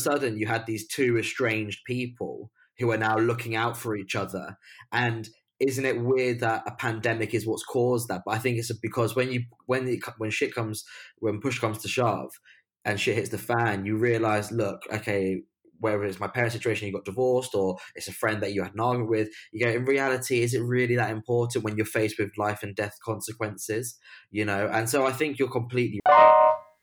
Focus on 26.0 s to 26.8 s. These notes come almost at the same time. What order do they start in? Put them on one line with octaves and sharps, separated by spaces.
F#5 D5 C6 A#5 D#5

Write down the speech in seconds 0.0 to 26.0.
sudden, you had these two estranged people who are now looking out for each other. And isn't it weird that a pandemic is what's caused that? But I think it's because when you when it, when shit comes when push comes to shove and shit hits the fan, you realize, look, okay, whether it's my parents' situation, you got divorced, or it's a friend that you had an argument with, you go, in reality, is it really that important when you're faced with life and death consequences? You know, and so I think you're completely